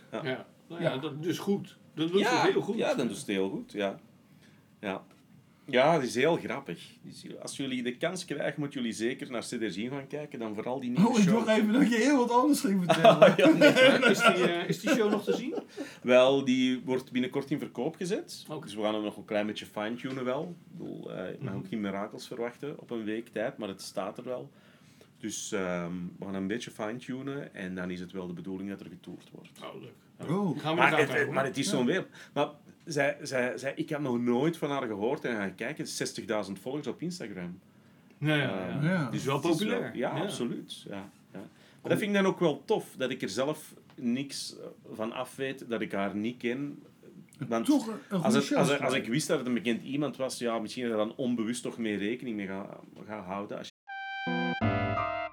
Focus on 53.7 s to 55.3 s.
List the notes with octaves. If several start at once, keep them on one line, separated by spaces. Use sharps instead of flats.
G5
F3 B3
A1 G2 B3 E5 F5
D#4 C6 D6 D#6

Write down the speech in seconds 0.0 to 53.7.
ja. Nou ja, Ja. dat is goed. Dat doet ja, ze heel goed. Ja, dan doet ze heel goed, ja. Ja, ja het is heel grappig. Als jullie de kans krijgen, moeten jullie zeker naar Cedergine gaan kijken, dan vooral die nieuwe Oh, ik show. dacht even dat je heel wat anders ging vertellen. Ja, nee. Is die, eh, is die show nog te zien? Wel, die wordt binnenkort in verkoop gezet. Dus we gaan hem nog een klein beetje fine-tunen wel. Ik bedoel, eh, ik mag ook geen mirakels verwachten op een week tijd, maar het staat er wel. Dus ehm, we gaan hem een beetje fine-tunen en dan is het wel de bedoeling dat er getoerd wordt. Oh, leuk. Oh. Ik ga hem Maar maar het, het- maar het is zo'n weer. Maar zij, zij, zij, ik had nog nooit van haar gehoord en gaan kijken, 60.000 volgers op Instagram. Ja, ja, ja. Ja. Die is wel is populair. wel- ja, absoluut. Ja, ja. Maar dat vind ik dan ook wel tof, dat ik er zelf niks eh, van af weet, dat ik haar niet ken. Want Toch een, als, het, als, ik- als ik wist dat het een bekend iemand was, ja, misschien dat je dan onbewust toch meer rekening mee gaat ga houden als